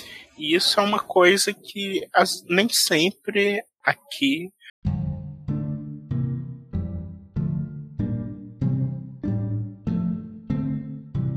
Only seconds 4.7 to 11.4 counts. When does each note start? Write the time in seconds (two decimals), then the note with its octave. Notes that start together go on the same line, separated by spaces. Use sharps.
4.85 F2 D3 G3
5.48 D3 A3 D4
6.10 C3 E3 A#3
6.73 F2 E3 G3
7.36 D3 F3 A3
7.99 A#2 G3 A#3 D4
8.61 C3 E3 G3 C4
9.24 A2 G3 D4
9.87 G2 F3 A3
10.50 D3 A3 C4
11.14 C3 E3 G3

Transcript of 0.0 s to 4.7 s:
E isso é uma coisa que as, nem sempre aqui